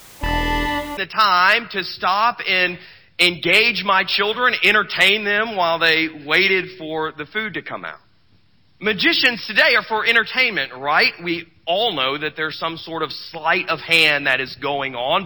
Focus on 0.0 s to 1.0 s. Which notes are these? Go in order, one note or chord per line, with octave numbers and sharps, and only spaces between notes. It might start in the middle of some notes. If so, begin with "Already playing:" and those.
E1 D4 A5 B5